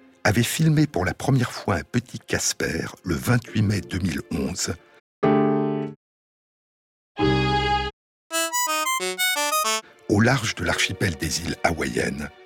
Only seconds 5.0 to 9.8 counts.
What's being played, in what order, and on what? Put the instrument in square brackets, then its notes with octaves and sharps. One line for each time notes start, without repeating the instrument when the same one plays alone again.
[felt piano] D3 A3 G4 G#4
[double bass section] C2 [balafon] D#4 G4 [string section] G#4
[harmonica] E4
B5
D#4
C6
F#3
F#5
D4
D#5
A3